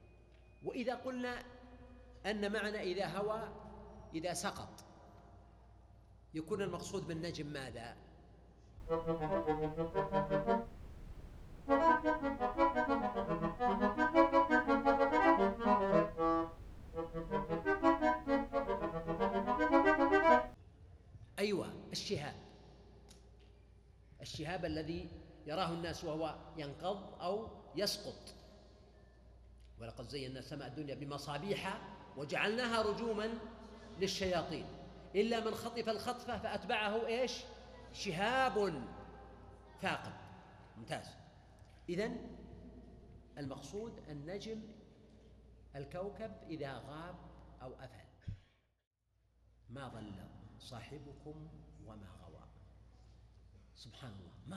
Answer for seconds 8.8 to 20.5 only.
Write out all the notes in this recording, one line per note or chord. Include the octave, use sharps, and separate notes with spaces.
E3
E3
D#3
G3
E3
D#3
D#3
E3
D#3 G3
D#3 G3
D#3 G3
G3 A#3
A#3 C#4
E4
B3 D#4
B3 D#4
A#3 C#4
G#3 B3
C#4 E4
B3 D#4
A#3 C#4
G#3 B3
G3 A#3
E3 G#3
E3 G#3
B3
G3 A#3
G#3 B3
B3 D#4
C#4 E4
C#4 E4
B3 D#4
A#3 C#4
A#3 C#4
A#3 C#4
B3 D#4
G4
C#4 E4
G3 A#3
A#3
G#3 B3
G3
E3 G#3
E3
E3
E3
D#3 G3
E3 G#3
D#4 G4
C#4 E4
B3 D#4
A#3 C#4
A#3 C#4
G3 A#3
E3 G#3
E3
E3 G#3
G3 A#3
G3 A#3
G#3 B3
B3 D#4
C#4 E4
D#4 G4
C#4 E4
D#4 G4
E4
B3 D#4